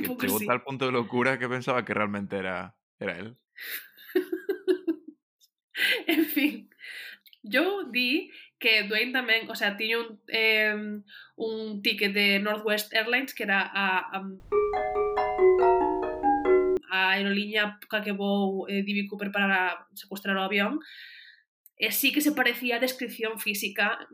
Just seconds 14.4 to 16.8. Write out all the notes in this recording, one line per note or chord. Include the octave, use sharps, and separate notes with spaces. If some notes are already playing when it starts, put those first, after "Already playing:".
G#4
D#5 F#5
G#4
D#5 F#5 B5
F#4
B4 F5 A#5
D#4
A#4 D#5
D4
F#4 B4 D#5